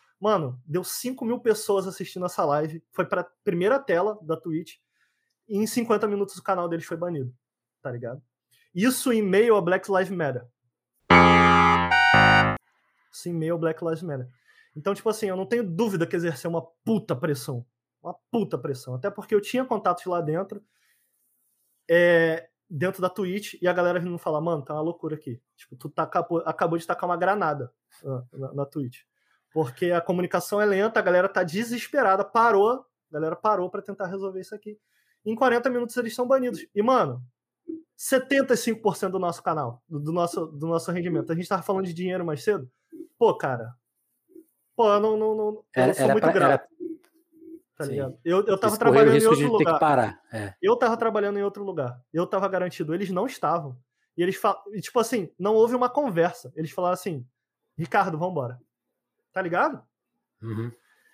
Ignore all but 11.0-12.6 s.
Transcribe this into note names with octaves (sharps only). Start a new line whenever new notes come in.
F2 G#4 D6 C#7
F#5 G5 A#5
G#1